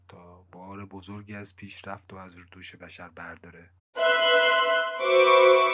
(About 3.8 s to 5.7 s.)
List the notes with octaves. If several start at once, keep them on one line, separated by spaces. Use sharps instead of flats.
B4 E5 C6 F#6
F#4 B4 C5 E5 C#6 D6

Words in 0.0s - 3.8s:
تا بار بزرگی از پیشرفت و از دوش بشر برداره.